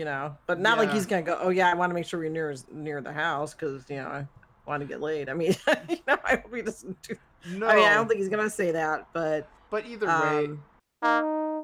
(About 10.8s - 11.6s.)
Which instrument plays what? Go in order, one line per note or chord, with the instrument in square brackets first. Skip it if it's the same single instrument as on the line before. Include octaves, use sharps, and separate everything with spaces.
[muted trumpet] A#3 [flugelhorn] D#4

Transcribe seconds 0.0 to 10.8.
know, but not yeah. like he's gonna go. Oh yeah, I want to make sure we're near near the house because you know I want to get laid. I mean, you know, I hope he doesn't do. No, I mean, I don't think he's gonna say that, but but either way, um,